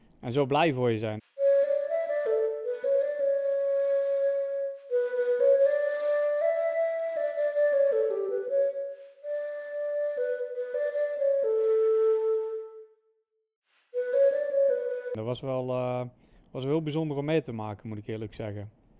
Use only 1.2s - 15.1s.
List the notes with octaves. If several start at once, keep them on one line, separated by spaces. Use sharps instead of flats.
C#5
D5
E5
D5
A4
B4
C#5
D5
C#5
B4
B4
C#5
C#5
D5
E5
D5
D5
D5
C#5
A4
G4
B4
C#5
D5
B4
B4
D5
D5
C#5
A4
B4
C#5
D5
C#5
B4
B4